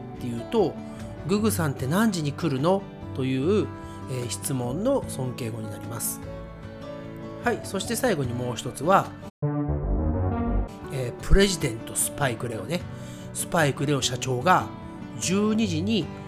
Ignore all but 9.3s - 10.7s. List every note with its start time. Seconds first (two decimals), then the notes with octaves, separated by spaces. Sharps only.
9.42 D3
9.68 D2
9.82 G1
9.98 D#2
10.13 F#2
10.31 A#3
10.47 G1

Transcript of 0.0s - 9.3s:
っていうと、ググさんって何時に来るの？というえー、質問の尊敬語になります。はい。そして最後にもう一つは、